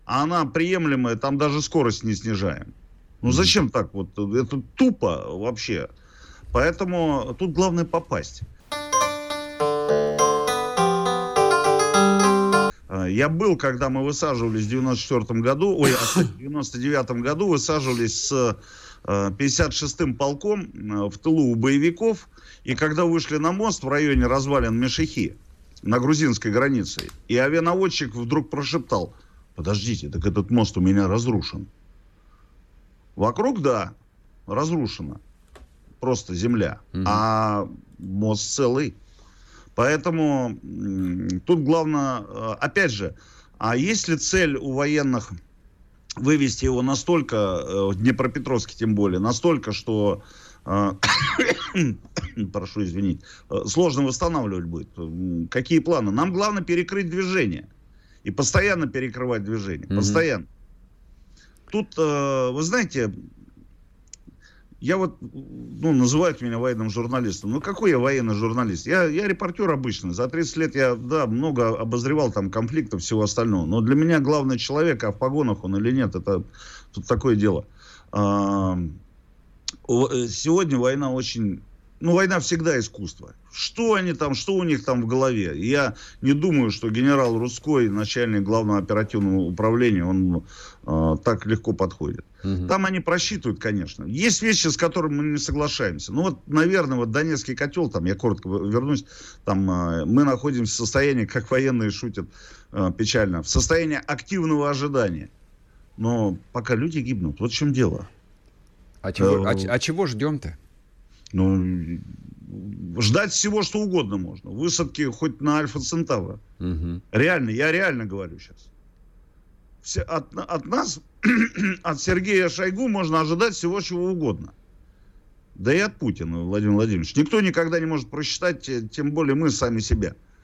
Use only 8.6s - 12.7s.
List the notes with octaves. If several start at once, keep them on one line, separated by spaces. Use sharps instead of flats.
D4
C5
D4 D5
D4
D3
D2
D3 C5
B3 B4
F3 G4
B3
D3 G4
F4
D3 G4
G#4
G3 G#4
G#4
C4 G4
D3 F4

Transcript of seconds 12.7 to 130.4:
А, я был, когда мы высаживались в 94 году, ой, а в 99 году высаживались с 56-м полком в тылу у боевиков, и когда вышли на мост в районе развалин Мешихи, на грузинской границе. И авианаводчик вдруг прошептал, подождите, так этот мост у меня разрушен. Вокруг, да, разрушено. Просто земля. Угу. А мост целый. Поэтому тут главное, э, опять же, а есть ли цель у военных вывести его настолько, э, в Днепропетровске тем более, настолько, что а, прошу извинить, э, сложно восстанавливать будет. Какие планы? Нам главное перекрыть движение. И постоянно перекрывать движение. Mm-hmm. Постоянно. Тут, э, вы знаете, я вот, ну, называют меня военным журналистом. Ну, какой я военный журналист? Я, я репортер обычный. За 30 лет я, да, много обозревал там конфликтов, всего остального. Но для меня главный человек, а в погонах он или нет, это тут такое дело. Э, сегодня война очень... Ну, война всегда искусство. Что они там, что у них там в голове? Я не думаю, что генерал Русской, начальник главного оперативного управления, он э, так легко подходит. Угу. Там они просчитывают, конечно. Есть вещи, с которыми мы не соглашаемся. Ну, вот, наверное, вот Донецкий котел, там, я коротко вернусь, там э, мы находимся в состоянии, как военные шутят э, печально, в состоянии активного ожидания. Но пока люди гибнут, вот в чем дело. А чего, а, а чего ждем-то? Ну, ждать всего, что угодно можно. Высадки хоть на Альфа Центавра. Угу. Реально, я реально говорю сейчас. Все, от, от нас, от Сергея Шойгу можно ожидать всего, чего угодно. Да и от Путина, Владимир Владимирович. Никто никогда не может просчитать, тем более мы сами себя.